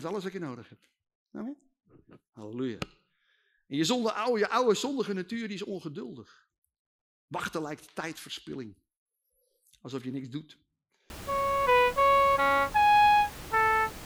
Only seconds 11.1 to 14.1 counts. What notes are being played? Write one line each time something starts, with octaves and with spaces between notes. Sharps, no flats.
C#5
B4
C#5
C#4
G#5
A4